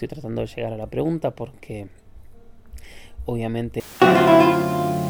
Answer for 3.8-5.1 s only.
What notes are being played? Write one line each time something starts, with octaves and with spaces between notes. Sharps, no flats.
F#2 D3 F#3 A3 C4 F#4
F4
E4
F4